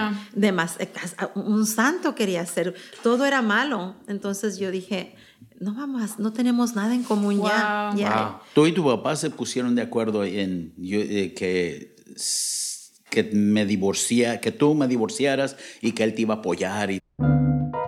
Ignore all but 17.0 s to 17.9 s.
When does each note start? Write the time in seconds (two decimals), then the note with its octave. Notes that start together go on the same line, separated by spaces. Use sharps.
17.19 D2 D3 B3 C4 D4 F5
17.73 B4 D#5 F5 A#5 B5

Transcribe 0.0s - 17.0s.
De más, eh, un santo quería ser, todo era malo. Entonces yo dije, no vamos, no tenemos nada en común ya. Wow. ya. Wow. Tú y tu papá se pusieron de acuerdo en yo, eh, que, que me divorcia, que tú me divorciaras y que él te iba a apoyar y